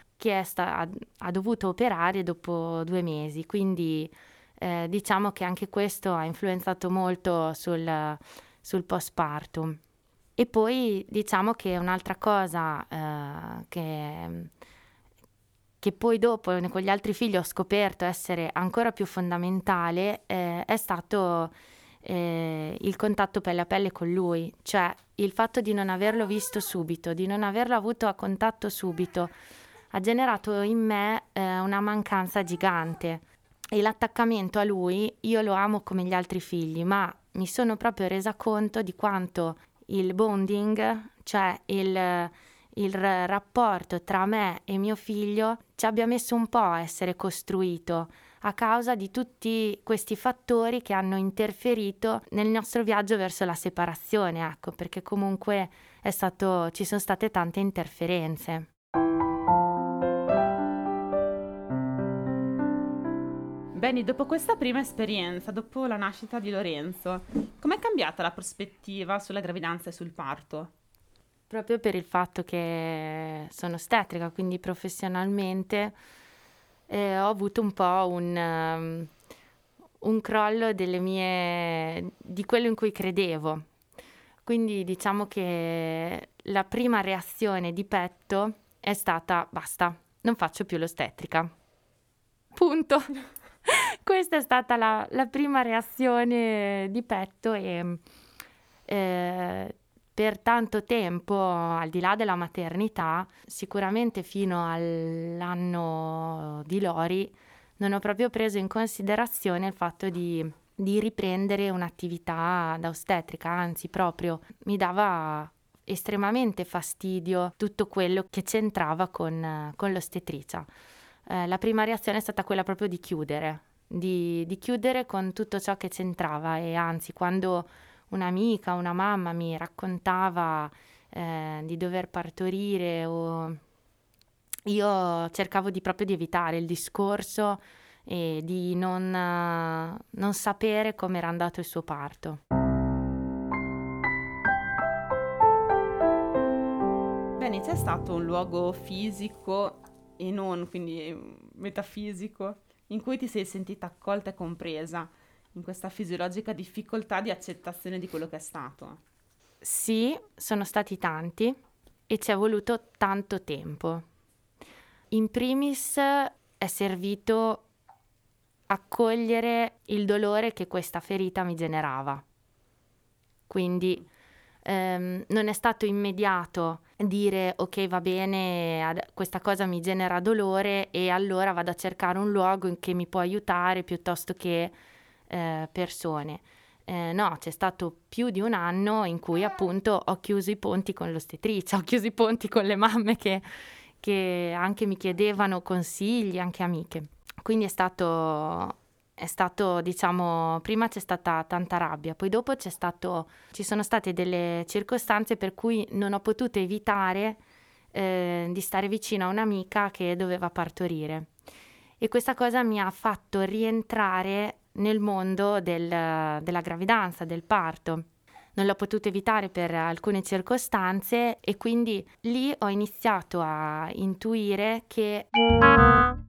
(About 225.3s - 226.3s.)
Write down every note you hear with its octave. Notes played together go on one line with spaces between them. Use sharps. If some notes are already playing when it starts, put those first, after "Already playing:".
A#3 G#5 D7 F#7
D#2 G#2
C#4 C6 E6 G#6
C#2 C3 B3
D1 D4